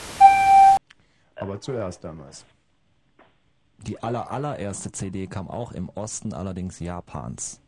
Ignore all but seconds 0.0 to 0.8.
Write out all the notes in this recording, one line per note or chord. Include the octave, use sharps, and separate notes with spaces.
G5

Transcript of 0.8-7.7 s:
Aber zuerst damals. Die aller allererste CD kam auch im Osten, allerdings Japans.